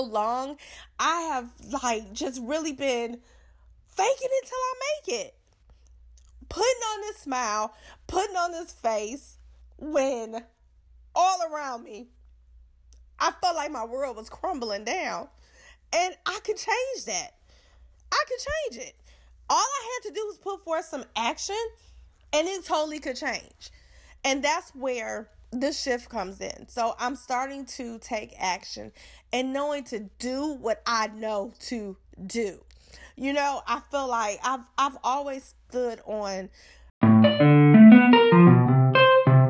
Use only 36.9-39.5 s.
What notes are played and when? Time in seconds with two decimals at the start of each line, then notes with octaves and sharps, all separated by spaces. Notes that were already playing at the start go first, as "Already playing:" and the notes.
37.03 A2
37.24 D5
37.40 D3
37.74 A3
37.92 B3
38.13 A#4
38.32 F3
38.47 B2
38.68 C3
38.95 C5
39.27 C3